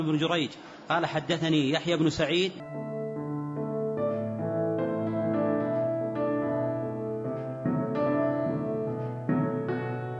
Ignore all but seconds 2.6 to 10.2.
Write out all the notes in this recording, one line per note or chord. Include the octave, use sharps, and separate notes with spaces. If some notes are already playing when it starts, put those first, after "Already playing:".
Already playing: D3 E5
A3
D3
A3
A2 D5
E3 A3
A2 C5
E4
E3 A3
D4
B2 E4
A3
D4
B2 E4
A3
C3
F#3 A3
D4
C3 E4
F#3 A3
B2
F#3 A3
B2 F#4